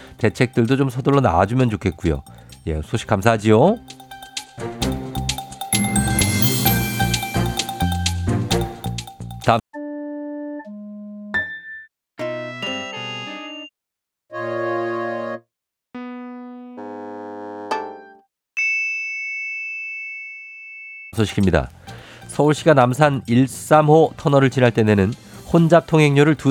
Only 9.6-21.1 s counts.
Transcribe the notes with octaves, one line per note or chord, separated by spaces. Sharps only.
D4 D5
G#3
A6
B2 D#4 F4 E5
G2 G3 G#3 C4 F7
B2 G#4 A4
D4 D#4
A#2 F4 C#5 D#5
B3
G#2
G3 A3 D4 G5
C#7 E7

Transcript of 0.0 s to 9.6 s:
대책들도 좀 서둘러 나와주면 좋겠고요. 예, 소식 감사하지요. 다음